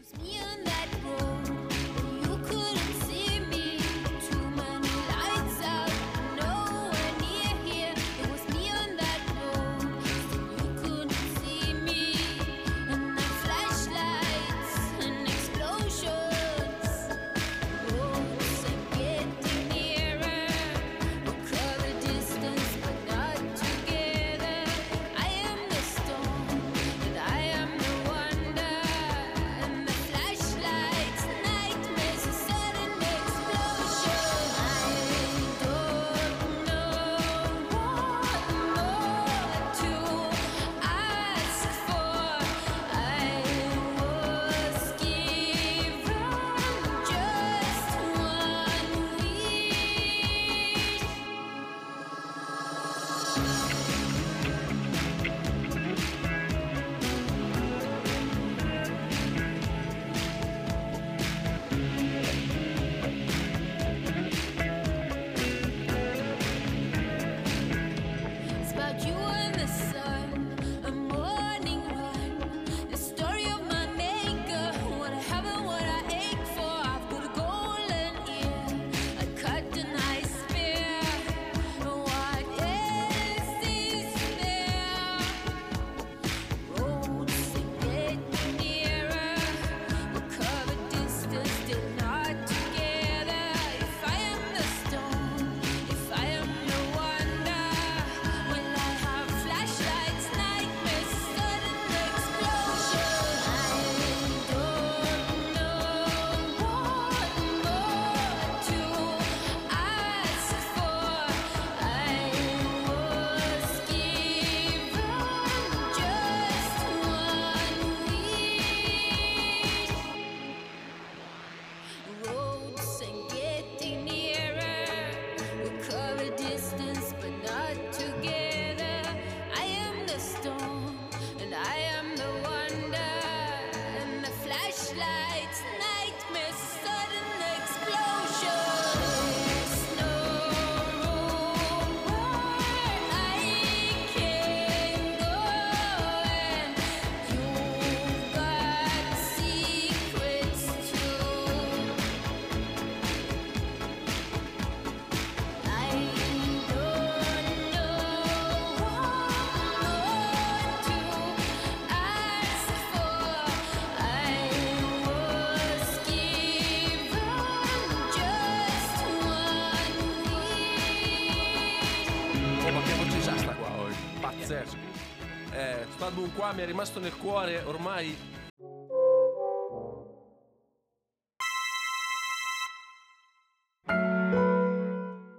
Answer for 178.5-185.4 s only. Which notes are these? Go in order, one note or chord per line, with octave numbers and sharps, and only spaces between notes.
C#3 F#4
C#3 F3 C#4 B4 C5
G4 B4 C#5
C#2 A#2
C6 E6 B6
F#3 A3 E5 F6 C7
B4 B5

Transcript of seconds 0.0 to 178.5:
me on that road. Mi è rimasto nel cuore ormai